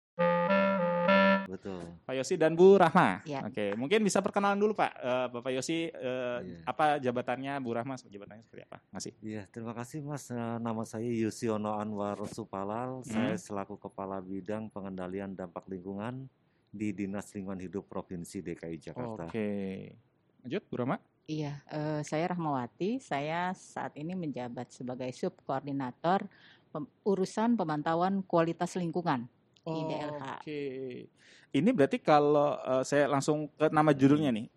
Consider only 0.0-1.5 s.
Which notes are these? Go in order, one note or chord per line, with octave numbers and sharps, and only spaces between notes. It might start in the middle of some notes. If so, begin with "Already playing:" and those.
F3
G3
F3
G3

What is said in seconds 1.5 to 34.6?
Betul. Pak Yosi dan Bu Rahma. Ya. Oke, mungkin bisa perkenalan dulu Pak. Eh, Bapak Yosi, eh, Iya. apa jabatannya Bu Rahma? Jabatannya seperti apa? Masih. Iya, terima kasih Mas. Eh, Nama saya Yusiono Anwar Supalal. Saya selaku Kepala Bidang Pengendalian Dampak Lingkungan di Dinas Lingkungan Hidup Provinsi DKI Jakarta. Oke. Lanjut, Bu Rahma. Iya, eh, saya Rahmawati. Saya saat ini menjabat sebagai subkoordinator pem- urusan pemantauan kualitas lingkungan di DLH. Oke. Ini berarti kalau eh, saya langsung ke nama judulnya nih.